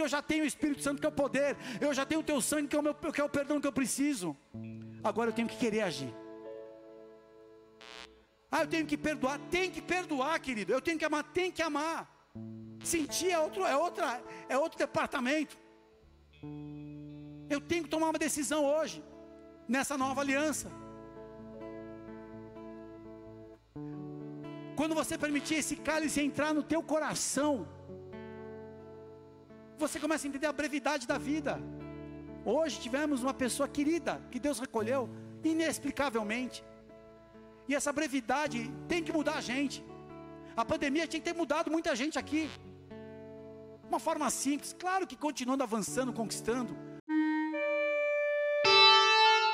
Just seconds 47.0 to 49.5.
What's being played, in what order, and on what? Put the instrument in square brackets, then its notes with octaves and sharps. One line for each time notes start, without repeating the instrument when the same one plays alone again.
[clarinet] D#4
D5
[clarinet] G4 [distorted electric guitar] A4
[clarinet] F6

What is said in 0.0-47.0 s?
eu já tenho o Espírito Santo que é o poder, eu já tenho o teu sangue que é o, meu, que é o perdão que eu preciso. Agora eu tenho que querer agir. Ah, eu tenho que perdoar, tem que perdoar, querido. Eu tenho que amar, tem que amar. Sentir é outro, é outra, é outro departamento. Eu tenho que tomar uma decisão hoje, nessa nova aliança. Quando você permitir esse cálice entrar no teu coração, você começa a entender a brevidade da vida. Hoje tivemos uma pessoa querida que Deus recolheu inexplicavelmente. E essa brevidade tem que mudar a gente. A pandemia tinha que ter mudado muita gente aqui. Uma forma simples, claro que continuando avançando, conquistando,